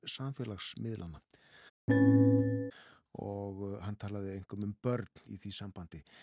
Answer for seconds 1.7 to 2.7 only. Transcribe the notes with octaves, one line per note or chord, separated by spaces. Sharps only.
A2 C4 C#4 B4 A6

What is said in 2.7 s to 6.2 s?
og eh, hann talaði einhverjum um börn í því sambandi